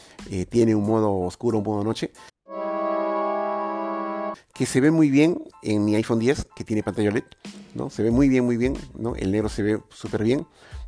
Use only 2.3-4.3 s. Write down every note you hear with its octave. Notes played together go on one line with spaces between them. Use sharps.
G3 G#3 E4 C#5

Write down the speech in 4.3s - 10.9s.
que se ve muy bien en mi iPhone 10, que tiene pantalla LED, ¿no? Se ve muy bien, muy bien, ¿no? El negro se ve súper bien.